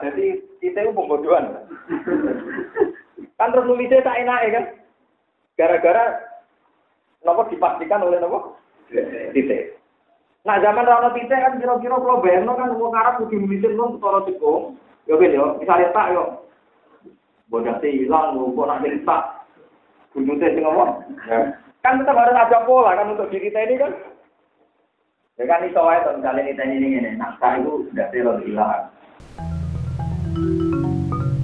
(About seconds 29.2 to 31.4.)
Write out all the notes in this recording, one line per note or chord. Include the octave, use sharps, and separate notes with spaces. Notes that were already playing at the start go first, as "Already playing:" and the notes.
E2 E3
C#3
B2
B2
C#3
E2 E3
F#2 F#3
E3 E4
E3 E4
F#4
E3 E4
E3 E4
C#3 C#4
F#2 F#3
B2
C#3